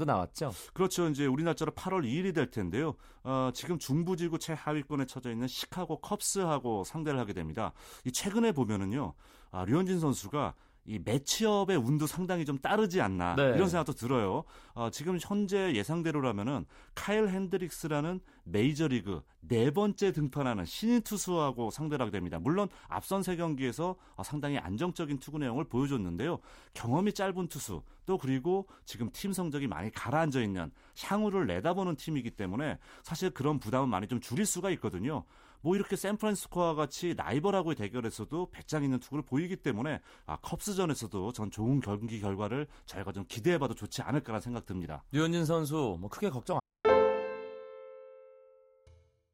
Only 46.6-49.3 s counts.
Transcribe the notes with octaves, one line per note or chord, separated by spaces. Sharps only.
A4 C5